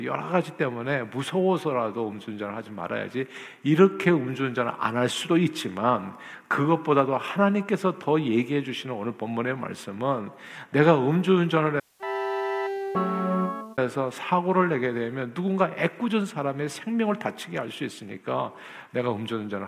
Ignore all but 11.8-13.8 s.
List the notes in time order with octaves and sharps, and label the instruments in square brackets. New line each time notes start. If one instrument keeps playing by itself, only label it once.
[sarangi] G4 [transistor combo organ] E5 A5 B5
[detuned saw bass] F#3 [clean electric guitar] A3 [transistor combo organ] C#4 C#5